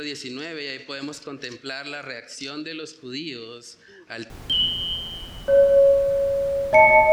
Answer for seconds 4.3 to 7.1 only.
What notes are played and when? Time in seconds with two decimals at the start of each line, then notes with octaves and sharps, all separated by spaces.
4.50 F#7 G7
5.48 C#5
6.73 D#5 A5 C#7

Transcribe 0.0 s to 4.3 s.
19 y ahí podemos contemplar la reacción de los judíos al